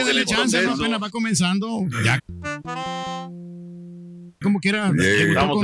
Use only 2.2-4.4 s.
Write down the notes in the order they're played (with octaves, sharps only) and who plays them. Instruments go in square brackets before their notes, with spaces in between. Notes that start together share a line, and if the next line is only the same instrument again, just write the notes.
[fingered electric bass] F2
[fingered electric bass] D3 [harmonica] D4
[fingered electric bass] E3 [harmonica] B3
[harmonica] C4
[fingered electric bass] F3
F3